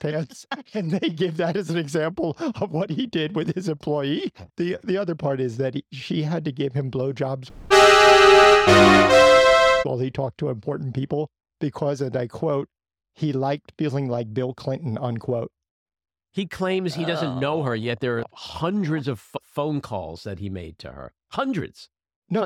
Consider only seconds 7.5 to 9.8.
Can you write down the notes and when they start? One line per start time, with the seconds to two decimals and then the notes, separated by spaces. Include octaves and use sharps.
7.70 G4 G#4 D#5 E6 F#6
8.66 G2 F4 F#4 D#5
9.09 C5 E5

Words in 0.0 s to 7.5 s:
pants, and they give that as an example of what he did with his employee. the The other part is that he, she had to give him blowjobs